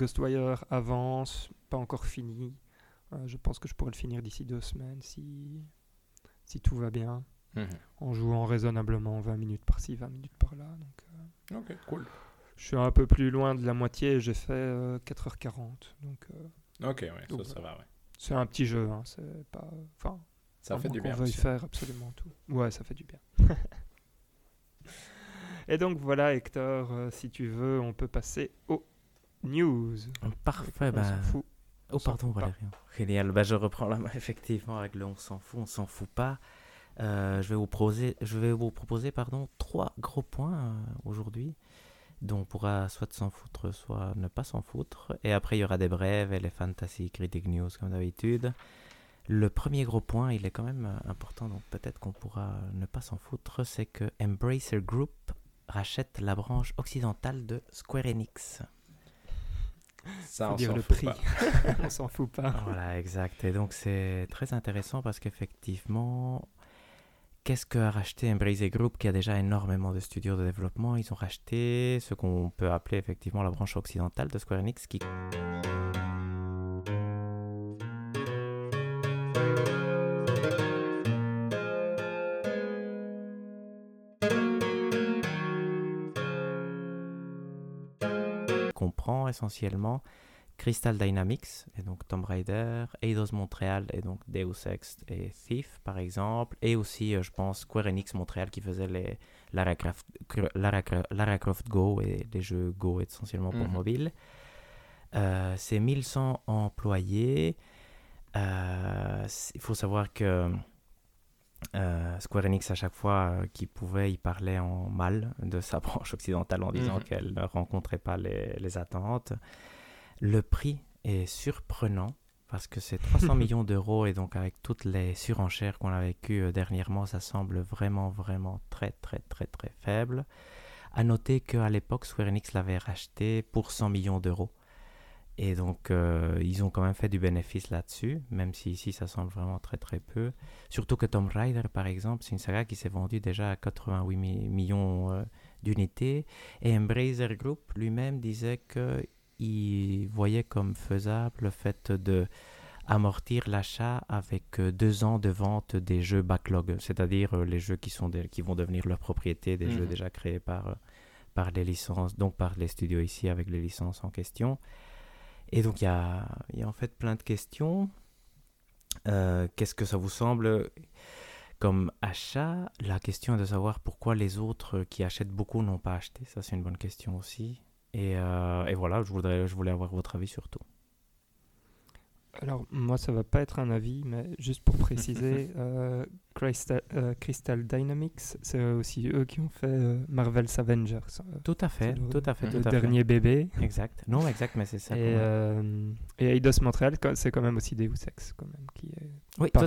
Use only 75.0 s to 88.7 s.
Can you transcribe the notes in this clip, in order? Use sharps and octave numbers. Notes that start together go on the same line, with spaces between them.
F#2
F2
F#2
F#2
G#2
A#2
C#3
B2
C#3
C#3
B2 D#3
D#3
C#3 F3
B2
C#3
D#3
F3
D#3 F#3
A#2
F3 G#3
F3 G#3
G#3 B3
G#3
F#3 A#3
F#3 A#3
F#3 A#3
D#3 F#3
C#3 F3
F3 G#3
F#3 A#3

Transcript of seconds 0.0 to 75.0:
Ghostwire avance, pas encore fini. Euh, je pense que je pourrais le finir d'ici deux semaines si, si tout va bien. Mhm. En jouant raisonnablement 20 minutes par-ci, 20 minutes par-là. Donc, euh, Ok, cool. je suis un peu plus loin de la moitié et j'ai fait euh, 4h40. Donc euh, Ok, ouais, Donc, ça, ça va, ouais. c'est un petit jeu, hein, c'est pas... Enfin, Ça fait du bien veuille aussi. faire absolument tout. Ouais, ça fait du bien. Et donc voilà, Hector, euh, si tu veux, on peut passer aux news. Parfait, on bah... s'en fout. Oh, pardon. Valérian. Génial. Bah, je reprends la main, effectivement, avec le on s'en fout, on s'en fout pas. Euh, je vais vous proposer, je vais vous proposer pardon, trois gros points euh, aujourd'hui, dont on pourra soit s'en foutre, soit ne pas s'en foutre. Et après, il y aura des brèves et les fantasy critic news, comme d'habitude. Le premier gros point, il est quand même euh, important, donc peut-être qu'on pourra ne pas s'en foutre, c'est que Embracer Group rachète la branche occidentale de Square Enix. Ça, Faut on dire le fout prix. pas. on s'en fout pas. Voilà, exact. Et donc c'est très intéressant parce qu'effectivement, qu'est-ce que a racheté Embracer Group qui a déjà énormément de studios de développement? Ils ont racheté ce qu'on peut appeler effectivement la branche occidentale de Square Enix qui